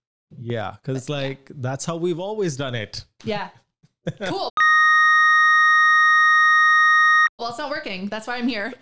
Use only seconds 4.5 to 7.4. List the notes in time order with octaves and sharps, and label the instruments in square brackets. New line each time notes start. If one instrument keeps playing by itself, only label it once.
[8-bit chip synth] D#6 A#6